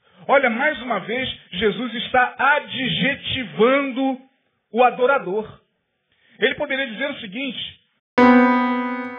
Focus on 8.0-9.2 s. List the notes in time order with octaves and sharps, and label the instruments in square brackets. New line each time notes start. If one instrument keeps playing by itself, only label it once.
[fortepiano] B3 C4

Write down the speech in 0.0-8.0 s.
Olha, mais uma vez, Jesus está adjetivando o adorador. Ele poderia dizer o seguinte,